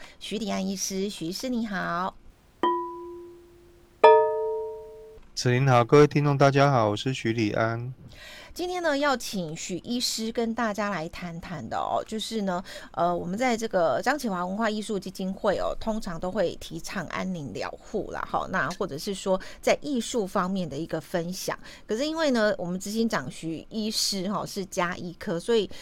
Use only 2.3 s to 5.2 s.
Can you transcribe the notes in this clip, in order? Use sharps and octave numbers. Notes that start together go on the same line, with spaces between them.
F4
A4 D#5 A#5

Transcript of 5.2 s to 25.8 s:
子琳好，各位听众大家好，我是徐礼安。今天呢，要请许医师跟大家来谈谈的哦，就是呢，呃，我们在这个张启华文化艺术基金会哦，通常都会提倡安宁疗护啦，好，那或者是说在艺术方面的一个分享。可是因为呢，我们执行长许医师哈是家医科，所以